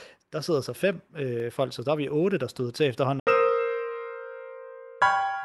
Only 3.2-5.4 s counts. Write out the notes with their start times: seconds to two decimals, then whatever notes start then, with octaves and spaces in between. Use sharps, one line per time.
3.27 A#4 C5 D#6 E6 E7
5.02 G5 B5 C#6 F6 G#6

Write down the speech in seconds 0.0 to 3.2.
der sidder så fem øh, folk, så der er vi otte, der stod til efterhånden,